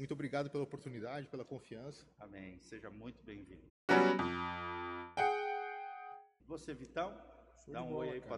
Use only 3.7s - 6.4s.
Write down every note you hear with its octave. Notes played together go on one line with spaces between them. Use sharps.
F#3 G3 B3 C#4 F#4
F2
G#4 F#5 G5